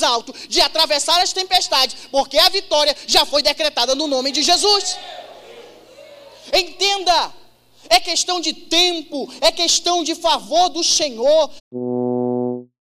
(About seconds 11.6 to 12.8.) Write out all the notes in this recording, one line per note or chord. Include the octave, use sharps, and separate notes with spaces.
B2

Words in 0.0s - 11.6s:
alto, de atravessar as tempestades, porque a vitória já foi decretada no nome de Jesus. Entenda, é questão de tempo, é questão de favor do Senhor.